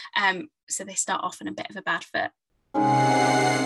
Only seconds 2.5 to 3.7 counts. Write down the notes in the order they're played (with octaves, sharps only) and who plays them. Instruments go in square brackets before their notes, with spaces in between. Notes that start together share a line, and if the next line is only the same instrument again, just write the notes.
[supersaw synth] C3 F#5 C7 [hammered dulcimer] D#3 G#3 C#4